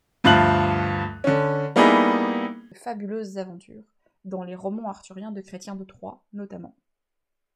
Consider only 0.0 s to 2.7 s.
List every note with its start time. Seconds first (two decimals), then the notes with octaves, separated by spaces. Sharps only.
0.24 D2 G2 F3 F4 F#6 F#7
1.24 D3 C#4
1.76 G3 A#3 B3 D#4 E4 G#4